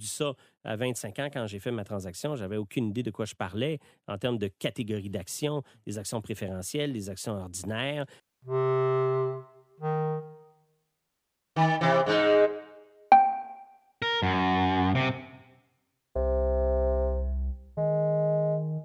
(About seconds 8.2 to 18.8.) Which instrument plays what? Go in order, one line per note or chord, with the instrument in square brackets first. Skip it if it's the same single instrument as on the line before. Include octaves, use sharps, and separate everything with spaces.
[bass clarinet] C3
D#3
[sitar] D#3
C3 E3
G#2 G#3 D#4
[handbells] G5
[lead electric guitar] A#4
F#2
C3
[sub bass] C2 [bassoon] C3
[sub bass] D#3 [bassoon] G#3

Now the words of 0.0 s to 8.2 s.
dis ça à 25 ans, quand j'ai fait ma transaction, j'avais aucune idée de quoi je parlais en termes de catégories d'actions, des actions préférentielles, des actions ordinaires.